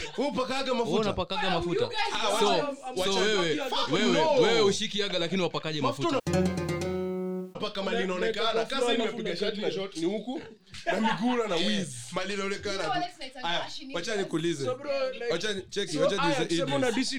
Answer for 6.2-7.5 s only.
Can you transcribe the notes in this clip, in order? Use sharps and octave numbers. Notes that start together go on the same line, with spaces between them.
F3
F#3
F3
F3
F3
F#3